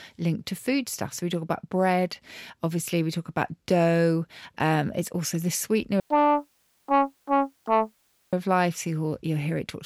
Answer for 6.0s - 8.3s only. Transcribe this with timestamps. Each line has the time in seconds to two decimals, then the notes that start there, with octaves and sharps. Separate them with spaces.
6.11 D4
6.90 C#4
7.30 C#4
7.69 A3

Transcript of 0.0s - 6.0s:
linked to food stuff. So we talk about bread, obviously, we talk about dough. Um, it's also the sweetener